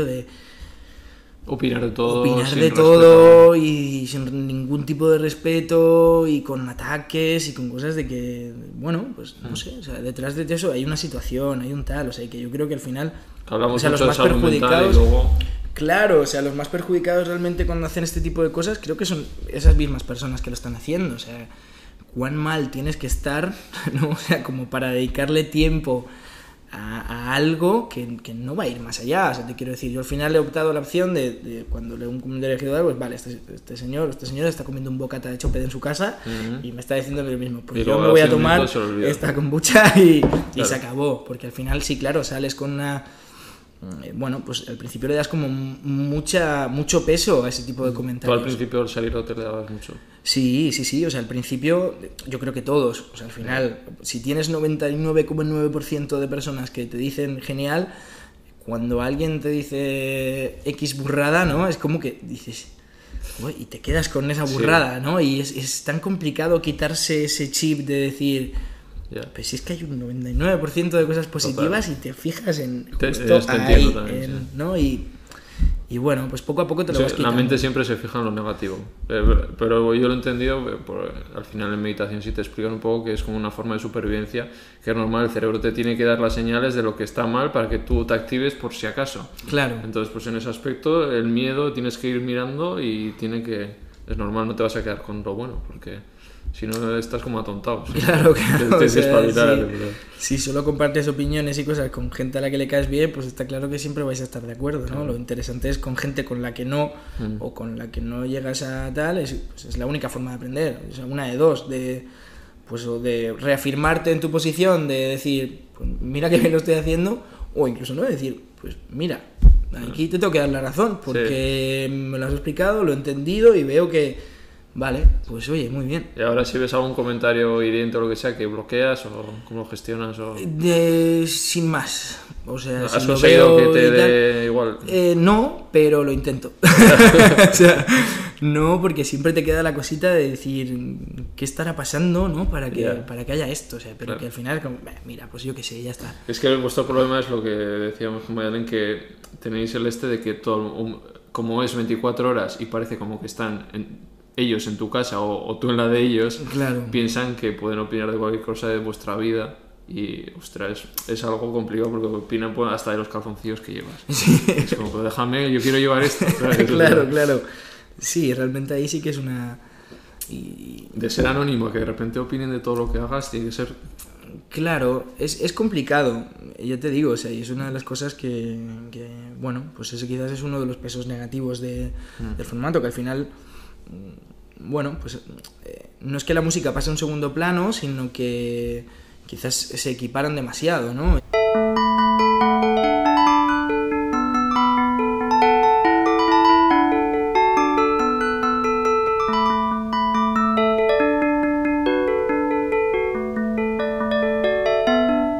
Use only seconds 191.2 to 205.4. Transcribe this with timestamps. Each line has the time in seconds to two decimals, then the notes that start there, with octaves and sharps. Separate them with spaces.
191.33 A4 E5
191.55 A3
191.76 A3 B5
191.98 A3 B5
192.19 A4 B5
192.41 A3 F#5
192.62 A4 F#5
192.77 E5
192.83 D4 F#5
193.05 D4 A5
193.17 B5
193.27 D4 D6
193.48 D4 F#6
193.70 A4
193.91 D4
194.13 B3 E6
194.34 B3 E6
194.51 D6
194.56 B3 B5
194.77 B3
194.99 A4
195.20 B3
195.31 A5
195.42 A4 F#5
195.63 A4 A5
195.85 E4 F#5
196.06 A4 D6
196.19 B5
196.28 E4 A5
196.45 E4 B5
196.70 D4 F#5
196.92 A4
197.14 A4
197.35 F#4 A5
197.57 D4 D6
197.77 A4 E6
197.99 B3 E6
198.21 A4 F#6
198.43 B3 E6
198.64 A4 E6
198.85 A4 E6
199.06 A4 E6
199.20 D6
199.28 A3 B5
199.46 A3 D6
199.71 A3
199.93 A3 B5
200.14 A3 D6
200.36 A3 E6
200.57 A4 E5
200.78 A4
200.89 D5
201.00 D4
201.22 D4
201.43 D4
201.65 D4
201.86 F#4 B4
202.08 A4
202.29 D4
202.51 A4
202.72 A4
202.94 F#4
203.15 A3
203.36 A3
203.58 A4
203.79 A3 D5
204.01 A3
204.11 D5
204.22 A4
204.44 F#4 D5
204.66 A4 E5
204.87 B3 E5
205.09 D4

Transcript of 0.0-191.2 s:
de Opinar de todo. opinar de respeto. todo y sin ningún tipo de respeto y con ataques y con cosas de que, bueno, pues Mm. no sé, o sea, detrás de eso hay una situación, hay un tal, o sea, que yo creo que al final, Hablamos o sea, los más perjudicados, luego... claro, o sea, los más perjudicados realmente cuando hacen este tipo de cosas, creo que son esas mismas personas que lo están haciendo, o sea, cuán mal tienes que estar, ¿no? O sea, como para dedicarle tiempo a, a algo que, que no va a ir más allá. O sea, te quiero decir, yo al final he optado la opción de, de cuando leo un comentario elegido algo, pues vale, este, este señor, este señor está comiendo un bocata de chope en su casa y me está diciendo lo mismo. Pues Y yo me voy a tomar esta kombucha y, y se acabó. Porque al final, sí, claro, sales con una. Eh, Bueno, pues al principio le das como mucha, mucho peso a ese tipo de Tú comentarios. al principio al salir te le dabas mucho. Sí, sí, sí, o sea, al principio yo creo que todos, o sea, al final, si tienes 99,9% de personas que te dicen genial, cuando alguien te dice X burrada, ¿no? Es como que dices, "Uy", y te quedas con esa Sí. burrada, ¿no? Y es, es tan complicado quitarse ese chip de decir, Ya. pues si es que hay un 99% de cosas positivas y te fijas en justo te ahí, también, en- sí. ¿no? Y, y bueno, pues poco a poco te lo Sí, vas la quitando. mente siempre se fija en lo negativo. Eh, Pero yo lo he entendido, eh, por- al final en meditación sí te explican un poco que es como una forma de supervivencia, que es normal, el cerebro te tiene que dar las señales de lo que está mal para que tú te actives por si acaso. Claro. Entonces, pues en ese aspecto, el miedo tienes que ir mirando y tiene que... Es normal, no te vas a quedar con lo bueno, porque si no estás como atontado. ¿sí? Claro, claro. O sea, sí. Si solo compartes opiniones y cosas con gente a la que le caes bien, pues está claro que siempre vais a estar de acuerdo, ¿no? Lo interesante es con gente con la que no Mm. o con la que no llegas a tal, es, pues es la única forma de aprender. O sea, una de dos, de pues o de reafirmarte en tu posición, de decir, pues mira que bien lo estoy haciendo, o incluso no de decir, pues mira, aquí te tengo que dar la razón, porque me lo has explicado, lo he entendido y veo que, vale, pues oye, muy bien. Y ahora si ves algún comentario hiriente o lo que sea, que bloqueas o cómo lo gestionas o... De, sin más. O sea, ¿Has si conseguido que te dé igual? Eh, no, pero lo intento. o sea, no, porque siempre te queda la cosita de decir qué estará pasando, ¿no? Para que, para que haya esto, o sea, pero Claro. que al final, como, "Bah, mira, pues yo qué sé, ya está. Es que vuestro problema es lo que decíamos con Mayalen, que tenéis el este de que todo, um, como es 24 horas y parece como que están en- ellos en tu casa o, o tú en la de ellos, Claro. piensan que pueden opinar de cualquier cosa de vuestra vida y, ostras, es, es algo complicado porque opinan pues, hasta de los calzoncillos que llevas. Es como, pues déjame, yo quiero llevar esto. ¿sabes? claro, claro. Sí, realmente ahí sí que es una... y- De ser anónimo, que de repente opinen de todo lo que hagas, tiene que ser... Claro, es, es complicado, yo te digo, o sea, y es una de las cosas que, que, bueno, pues ese quizás es uno de los pesos negativos de- del formato, que al final, mm, bueno, pues eh, no es que la música pase a un segundo plano, sino que quizás se equiparan demasiado, ¿no?